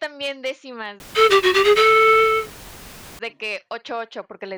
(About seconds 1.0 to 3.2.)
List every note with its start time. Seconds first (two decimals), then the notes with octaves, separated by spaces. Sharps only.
1.15 A4
1.30 G4
1.42 F#4
1.53 G4
1.64 G#4
1.75 A4